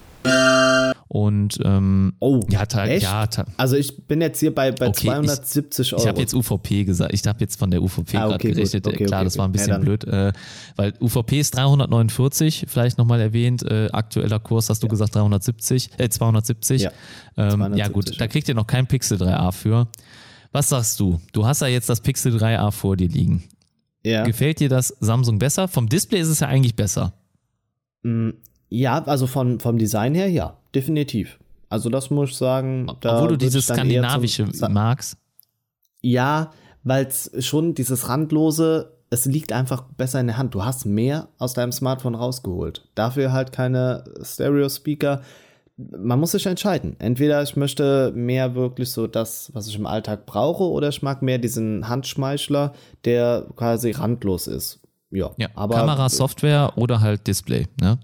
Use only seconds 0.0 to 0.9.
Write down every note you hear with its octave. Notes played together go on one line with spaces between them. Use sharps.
C3 F6 G6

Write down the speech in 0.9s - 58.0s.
und ähm, oh, ja, echt? ja also ich bin jetzt hier bei, bei okay, 270 ich, Euro. Ich habe jetzt UVP gesagt. Ich habe jetzt von der UVP ah, okay, gerade gerechnet. Okay, Klar, das war ein bisschen blöd, äh, weil UVP ist 349, vielleicht nochmal erwähnt. Äh, aktueller Kurs hast du gesagt 370, äh 270. Ja, ähm, ja gut, da kriegt ihr noch kein Pixel 3a für. Was sagst du? Du hast ja jetzt das Pixel 3a vor dir liegen. Ja. Gefällt dir das Samsung besser? Vom Display ist es ja eigentlich besser. Mm, ja, also von, vom Design her ja, definitiv. Also das muss ich sagen. Da Obwohl du dieses skandinavische zum, magst. Ja, weil es schon dieses randlose, es liegt einfach besser in der Hand. Du hast mehr aus deinem Smartphone rausgeholt. Dafür halt keine Stereo-Speaker. Man muss sich entscheiden. Entweder ich möchte mehr wirklich so das, was ich im Alltag brauche, oder ich mag mehr diesen Handschmeichler, der quasi randlos ist. Ja, ja aber Kamera, Software oder halt Display. Ne?